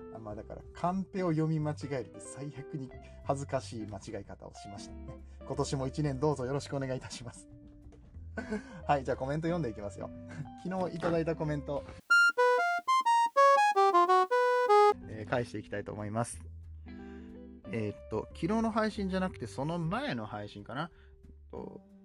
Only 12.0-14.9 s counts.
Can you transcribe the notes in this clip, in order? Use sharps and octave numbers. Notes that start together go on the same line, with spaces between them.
F6
B4
F5
C6
A#5
C#5
G#5
G4
F4
F#4
B4
G#4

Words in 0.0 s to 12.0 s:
あまあだから、カンペを読み間違えるって最悪に恥ずかしい間違い方をしましたね。今年も一年どうぞよろしくお願いいたします。はい、じゃあコメント読んでいきますよ。昨日いただいたコメント、